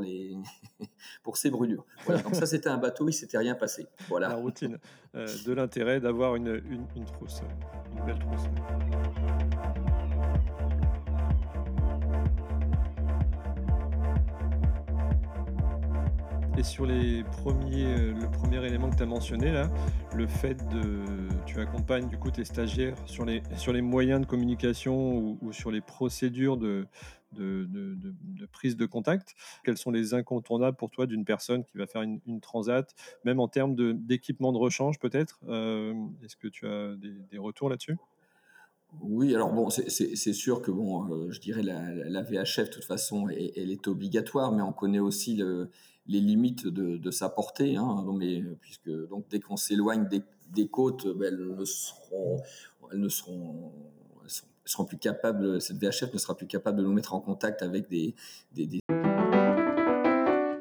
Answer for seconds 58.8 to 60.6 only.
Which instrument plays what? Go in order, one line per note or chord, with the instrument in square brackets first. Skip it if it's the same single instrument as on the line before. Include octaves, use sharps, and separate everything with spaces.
[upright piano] E3
E3 G3
F#3 A3
G3 B3
D4
E4
D4
E4
B3 D4
C4 E4
D4 F#4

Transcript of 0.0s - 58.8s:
les pour ses brûlures. Voilà. Donc ça c'était un bateau, il s'était rien passé. Voilà. La routine de l'intérêt d'avoir une, une, une trousse, une belle trousse. Et sur les premiers, le premier élément que tu as mentionné là, le fait de, tu accompagnes du coup tes stagiaires sur les sur les moyens de communication ou, sur les procédures de de, prise de contact. Quels sont les incontournables pour toi d'une personne qui va faire une, transat, même en termes d'équipement de, rechange peut-être euh, Est-ce que tu as des retours là-dessus? Oui, alors bon, c'est sûr que bon, euh, je dirais la, la, VHF de toute façon, elle, est obligatoire, mais on connaît aussi le, les limites de, de sa portée, hein, mais puisque donc dès qu'on s'éloigne des, des, côtes, ben, elles ne seront, elles ne seront, elles seront, plus capables, cette VHF ne sera plus capable de nous mettre en contact avec des, des,